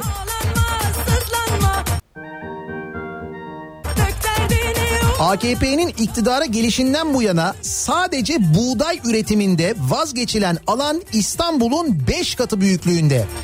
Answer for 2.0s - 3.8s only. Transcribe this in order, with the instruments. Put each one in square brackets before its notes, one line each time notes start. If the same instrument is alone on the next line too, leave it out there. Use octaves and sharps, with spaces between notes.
[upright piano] D#3 [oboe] G5
[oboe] A#5
G5
[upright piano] D#2 [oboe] A#5
[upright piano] D#2 [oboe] G5
[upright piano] D#2 [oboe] F5
[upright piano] D#2
[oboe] A#5
[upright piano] D#3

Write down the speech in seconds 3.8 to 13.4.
AKP'nin iktidara gelişinden bu yana sadece buğday üretiminde vazgeçilen alan İstanbul'un 5 katı büyüklüğünde.